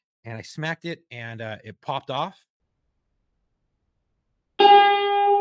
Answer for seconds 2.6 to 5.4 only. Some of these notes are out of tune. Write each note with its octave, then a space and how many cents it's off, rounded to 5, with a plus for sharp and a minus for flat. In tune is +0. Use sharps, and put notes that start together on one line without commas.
G#4 -45